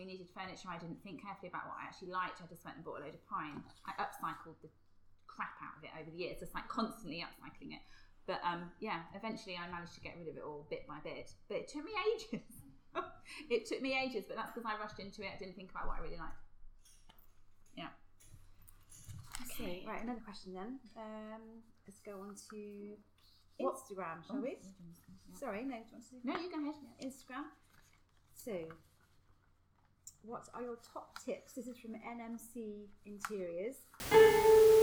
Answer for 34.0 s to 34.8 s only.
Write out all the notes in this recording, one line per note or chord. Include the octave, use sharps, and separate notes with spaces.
G#4 A4